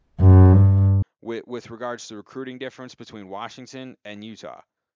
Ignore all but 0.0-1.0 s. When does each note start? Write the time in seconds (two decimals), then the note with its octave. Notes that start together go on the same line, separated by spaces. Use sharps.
0.21 F#2
0.53 G2